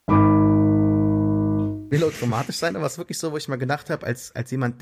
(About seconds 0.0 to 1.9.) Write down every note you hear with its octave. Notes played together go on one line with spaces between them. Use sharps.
G#1 B5 D6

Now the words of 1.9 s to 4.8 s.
melodramatisch sein, aber es ist wirklich so, wo ich mal gedacht habe, als, als jemand,